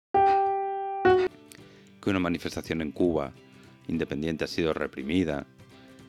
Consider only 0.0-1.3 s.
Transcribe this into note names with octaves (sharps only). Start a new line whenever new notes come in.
G4
F#4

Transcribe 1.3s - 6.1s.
que una manifestación en Cuba independiente ha sido reprimida,